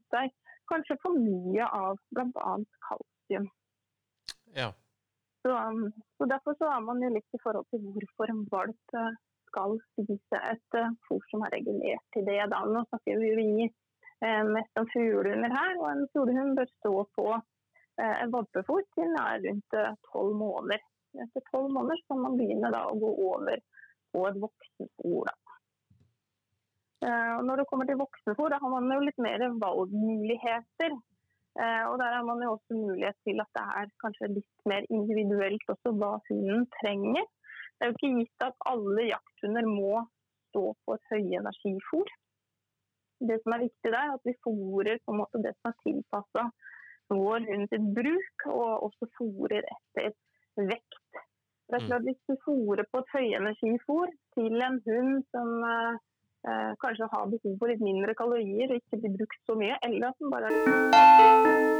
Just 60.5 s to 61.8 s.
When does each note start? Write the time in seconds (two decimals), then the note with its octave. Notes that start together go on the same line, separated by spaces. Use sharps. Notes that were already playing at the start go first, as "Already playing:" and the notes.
Already playing: D#4 A4
60.66 C4
60.93 C4 F5 A5
61.19 A4
61.45 D#4